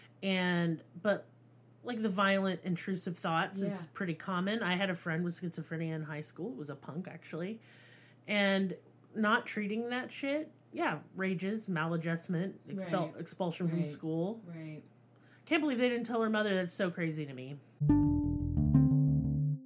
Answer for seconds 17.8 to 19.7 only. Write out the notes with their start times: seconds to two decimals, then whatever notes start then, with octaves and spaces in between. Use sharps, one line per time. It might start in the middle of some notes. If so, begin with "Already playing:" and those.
Already playing: D3
17.89 G1 D4
18.06 E1
18.24 E1
18.40 E1
18.57 D2
18.74 D3 C4
18.91 D3
19.08 D2
19.24 D3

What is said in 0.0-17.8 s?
and but like the violent intrusive thoughts is pretty common i had a friend with schizophrenia in high school it was a punk actually and not treating that shit yeah rages maladjustment expel, Right. expulsion from school right can't believe they didn't tell her mother that's so crazy to me